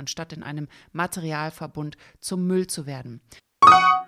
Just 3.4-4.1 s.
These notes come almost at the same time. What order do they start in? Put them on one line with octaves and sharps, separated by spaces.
C#6 D#6 F#5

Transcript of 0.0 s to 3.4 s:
anstatt in einem Materialverbund zum Müll zu werden.